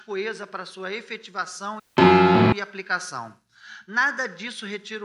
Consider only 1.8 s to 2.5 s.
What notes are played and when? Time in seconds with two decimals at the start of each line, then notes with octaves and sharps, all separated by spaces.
1.98 F#2 F3
2.34 A2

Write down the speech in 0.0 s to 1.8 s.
coesa para sua efetivação